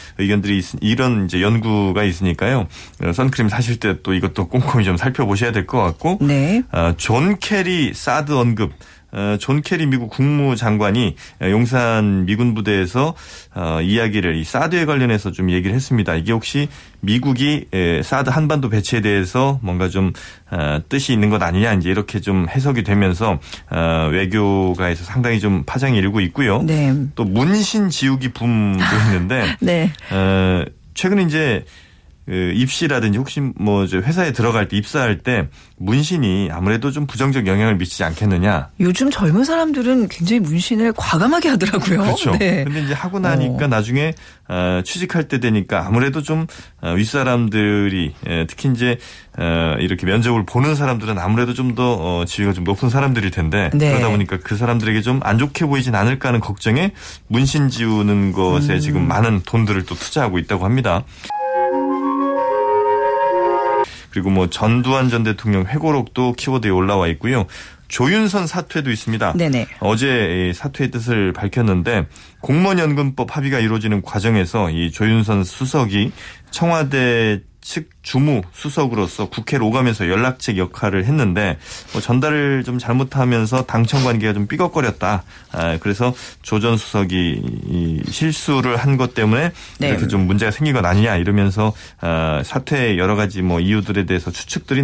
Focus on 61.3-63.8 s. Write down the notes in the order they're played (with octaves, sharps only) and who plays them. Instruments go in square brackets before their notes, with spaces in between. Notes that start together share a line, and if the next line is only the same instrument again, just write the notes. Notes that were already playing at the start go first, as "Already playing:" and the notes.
Already playing: [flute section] G#5
C5
F#4
C#4 A#5
C#4 C6
C#4 C#6
C#5 C#6
C5 A#5
G#4
G#4
C5
C#5
C#5
F4
G#4
C5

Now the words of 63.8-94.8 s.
그리고 뭐 전두환 전 대통령 회고록도 키워드에 올라와 있고요. 조윤선 사퇴도 있습니다. 네네. 어제 이 사퇴의 뜻을 밝혔는데 공무원 연금법 합의가 이루어지는 과정에서 이 조윤선 수석이 청와대 측 주무 수석으로서 국회를 오가면서 연락책 역할을 했는데 뭐 전달을 좀 잘못하면서 당청 관계가 좀 삐걱거렸다. 아, 그래서 조 전 수석이 실수를 한 것 때문에 네. 이렇게 좀 문제가 생긴 것 아니냐 이러면서 아, 사퇴 여러 가지 뭐 이유들에 대해서 추측들이